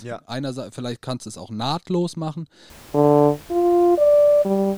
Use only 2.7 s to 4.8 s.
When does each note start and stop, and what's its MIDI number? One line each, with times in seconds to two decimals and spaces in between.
2.94 3.29 50
3.51 3.94 65
3.97 4.44 74
4.45 4.72 55